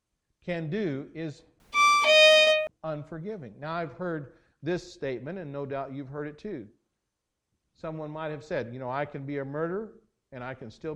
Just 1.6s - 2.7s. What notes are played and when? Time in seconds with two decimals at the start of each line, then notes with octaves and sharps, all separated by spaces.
1.74 D6
2.06 D#5